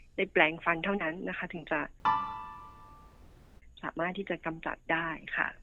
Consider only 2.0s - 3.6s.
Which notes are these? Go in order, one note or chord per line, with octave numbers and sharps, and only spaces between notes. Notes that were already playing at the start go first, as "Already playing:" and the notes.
A5 B5 D6